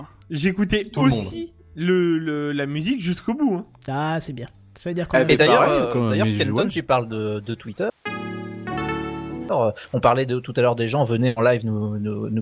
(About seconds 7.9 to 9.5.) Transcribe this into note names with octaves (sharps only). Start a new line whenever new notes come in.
A2 F#3 B3 D4 G#4
D2 D3 F#3 C#4 E4 F#4
A4
A4
E3 B3 E4